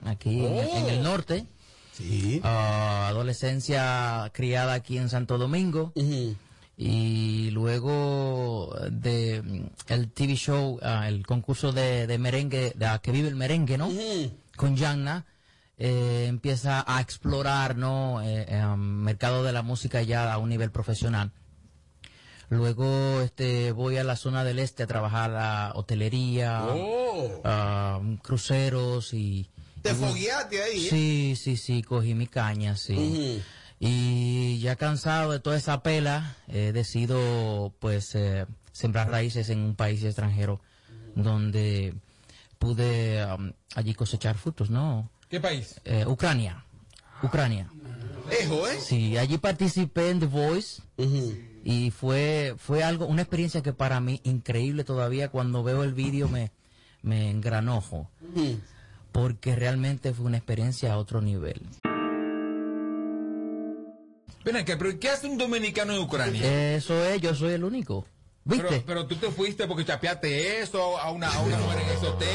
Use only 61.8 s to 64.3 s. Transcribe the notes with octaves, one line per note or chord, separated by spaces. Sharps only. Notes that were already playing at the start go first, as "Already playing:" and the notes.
A3 A#3 D#4 E4 G4 A4